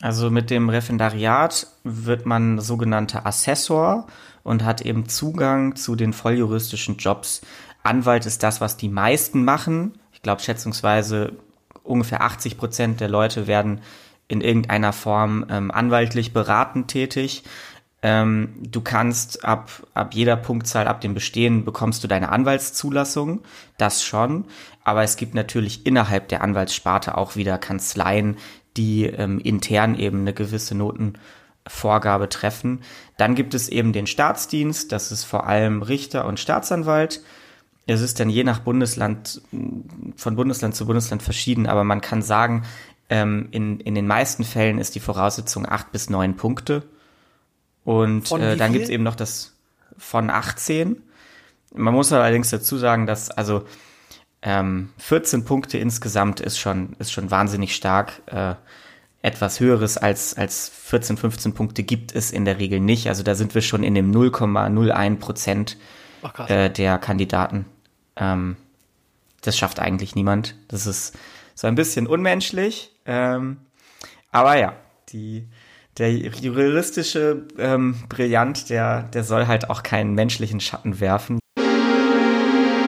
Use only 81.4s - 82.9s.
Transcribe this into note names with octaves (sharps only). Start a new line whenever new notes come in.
A#3 C4 C#4 G4 G#4 A#4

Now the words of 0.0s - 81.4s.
Also mit dem Referendariat wird man sogenannter Assessor und hat eben Zugang zu den volljuristischen Jobs. Anwalt ist das, was die meisten machen. Ich glaube schätzungsweise ungefähr 80 Prozent der Leute werden in irgendeiner Form ähm, anwaltlich beratend tätig. Ähm, du kannst ab, ab jeder Punktzahl, ab dem Bestehen, bekommst du deine Anwaltszulassung. Das schon. Aber es gibt natürlich innerhalb der Anwaltssparte auch wieder Kanzleien, die ähm, intern eben eine gewisse Notenvorgabe treffen. Dann gibt es eben den Staatsdienst, das ist vor allem Richter und Staatsanwalt. Es ist dann je nach Bundesland, von Bundesland zu Bundesland verschieden, aber man kann sagen, ähm, in, in den meisten Fällen ist die Voraussetzung acht bis neun Punkte. Und äh, dann gibt's eben noch das von 18. Man muss allerdings dazu sagen, dass also ähm, 14 Punkte insgesamt ist schon, ist schon wahnsinnig stark. Äh, etwas höheres als, als 14, 15 Punkte gibt es in der Regel nicht. Also da sind wir schon in dem 0,01 Prozent äh, der Kandidaten. Ähm, das schafft eigentlich niemand. Das ist so ein bisschen unmenschlich. Ähm, aber ja, die, der juristische ähm, Brillant, der, der soll halt auch keinen menschlichen Schatten werfen.